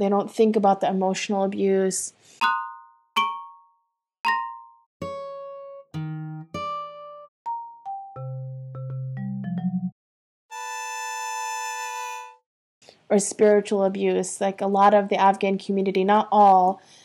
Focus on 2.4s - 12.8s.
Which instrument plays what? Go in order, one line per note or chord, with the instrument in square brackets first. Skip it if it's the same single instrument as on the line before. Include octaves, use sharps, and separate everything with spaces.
[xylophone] A#5 C6 D#6 F#6
A#5 C#6 D7 G7
A#5 C6 A#6
[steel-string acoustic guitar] C#5
D#3
D5
[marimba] A#5
G5
C3
C3
C3
G3
F3
F#3
[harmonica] B4 A5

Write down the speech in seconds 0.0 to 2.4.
They don't think about the emotional abuse